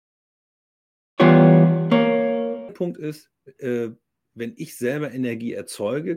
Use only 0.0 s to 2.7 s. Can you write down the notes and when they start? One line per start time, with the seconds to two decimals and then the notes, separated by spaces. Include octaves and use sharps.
1.20 E3 G3 B3 F4 G4 C#5
1.91 A#3 C#5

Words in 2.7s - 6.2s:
Punkt ist, äh, wenn ich selber Energie erzeuge,